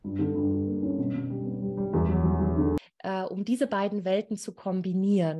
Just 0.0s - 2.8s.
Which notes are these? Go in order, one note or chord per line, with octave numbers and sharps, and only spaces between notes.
G2
D3
G2
G2
A#3
C#4
B2
B2
G3
B3
G3
G3
E2
F#3
F#3
F#3
D3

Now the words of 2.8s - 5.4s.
äh, um diese beiden Welten zu kombinieren.